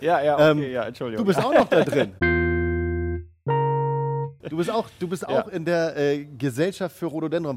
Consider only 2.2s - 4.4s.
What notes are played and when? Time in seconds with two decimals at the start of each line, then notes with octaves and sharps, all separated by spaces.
2.21 E2 F4 G6 C7
3.47 C#3 A#4 A#5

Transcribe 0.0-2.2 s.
Ja, ja, okay, ja, Entschuldigung. Du bist auch noch da drin.